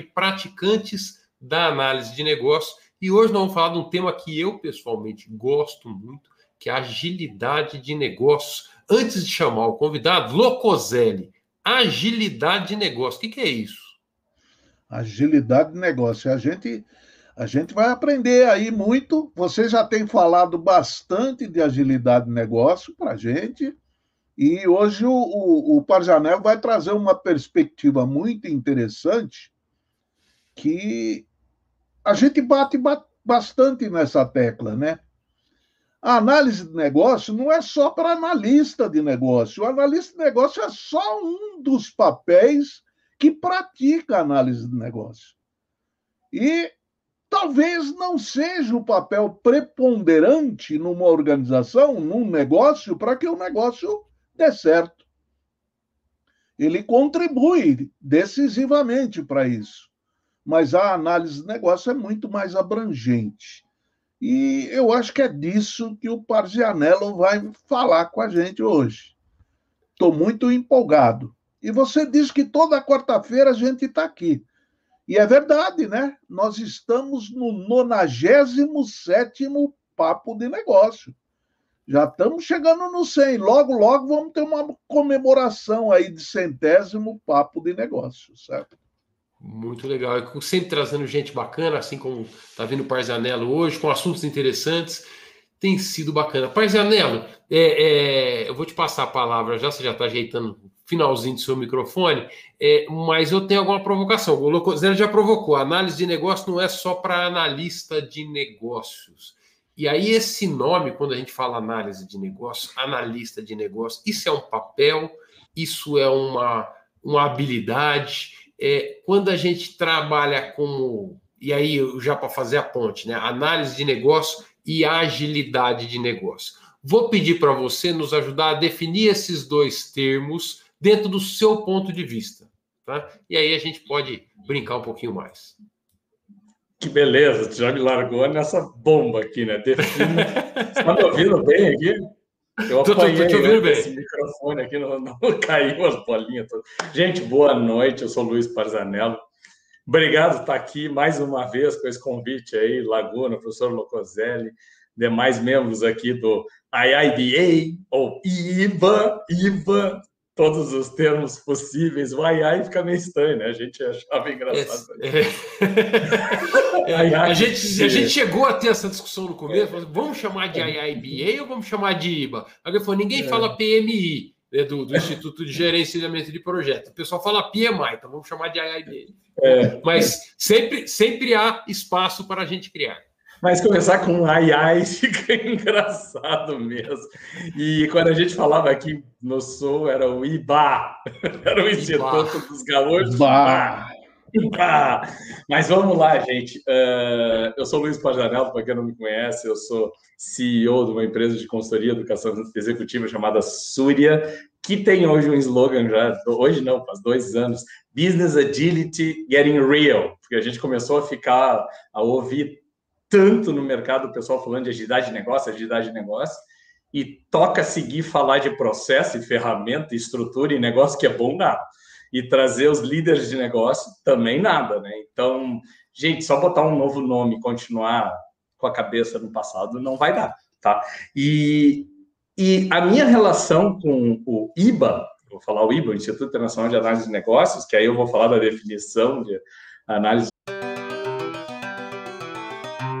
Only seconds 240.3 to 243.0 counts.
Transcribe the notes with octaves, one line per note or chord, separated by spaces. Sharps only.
G3
B3
G3
D#4
C3
E3
D#4
B3
G3
B3
G3
F#4
E3
A3
G4
D#4
C3